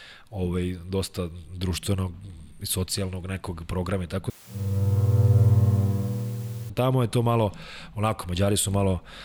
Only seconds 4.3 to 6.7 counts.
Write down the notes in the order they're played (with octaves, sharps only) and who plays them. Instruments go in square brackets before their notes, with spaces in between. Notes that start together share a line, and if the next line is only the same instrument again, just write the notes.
[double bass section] G2 A#2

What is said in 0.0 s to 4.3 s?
ovaj, dosta društvenog i socijalnog nekog programa i tako.